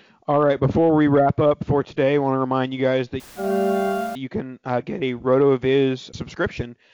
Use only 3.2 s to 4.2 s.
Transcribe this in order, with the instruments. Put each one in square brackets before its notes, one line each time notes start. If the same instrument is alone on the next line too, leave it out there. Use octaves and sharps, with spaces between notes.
[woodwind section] G3 A3 [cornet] F5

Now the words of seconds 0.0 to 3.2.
All right, before we wrap up for today, I want to remind you guys that